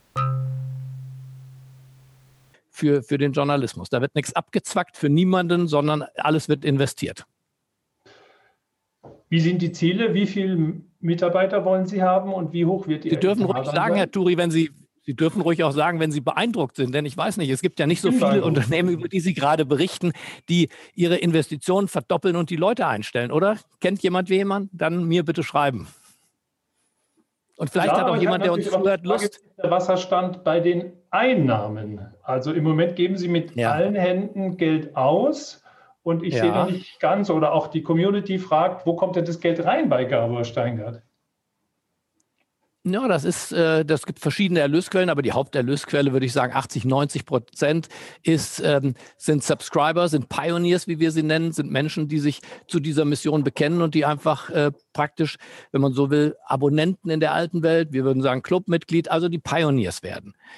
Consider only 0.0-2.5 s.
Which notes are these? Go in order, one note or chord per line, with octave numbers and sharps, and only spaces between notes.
C3 D#6 E6